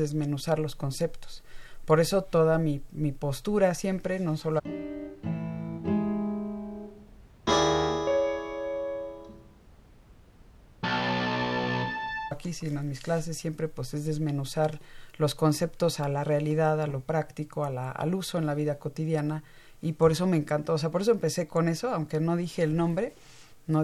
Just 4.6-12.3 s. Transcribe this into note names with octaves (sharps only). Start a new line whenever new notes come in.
D4 D#4 G4
A2 E3 E4
G#3 E4 G4 G#4
D#2 E4 G#4 D5
C#5
B1 A5